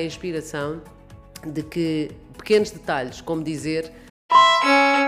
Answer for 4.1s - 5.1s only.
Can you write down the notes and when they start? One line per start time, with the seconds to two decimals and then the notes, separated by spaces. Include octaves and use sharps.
4.32 E5 B5 C6
4.64 C#4 E6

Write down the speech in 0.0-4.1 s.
a inspiração de que pequenos detalhes, como dizer